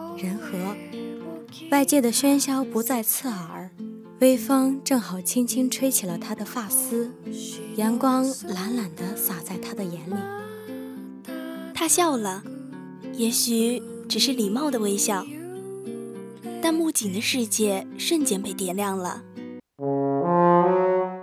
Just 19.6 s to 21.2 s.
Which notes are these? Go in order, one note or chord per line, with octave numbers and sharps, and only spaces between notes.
C#3
F3
F#3